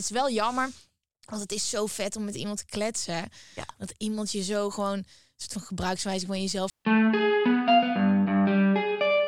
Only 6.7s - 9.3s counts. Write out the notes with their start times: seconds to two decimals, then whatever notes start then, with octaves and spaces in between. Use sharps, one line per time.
6.86 A3
7.13 G#4
7.46 B3
7.68 F5
7.83 B3
7.96 G2
8.27 G2
8.47 G3
8.76 G#4
9.01 D5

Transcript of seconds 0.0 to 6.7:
is wel jammer. Want het is zo vet om met iemand te kletsen. Ja. Dat iemand je zo gewoon soort van gebruikswijze van jezelf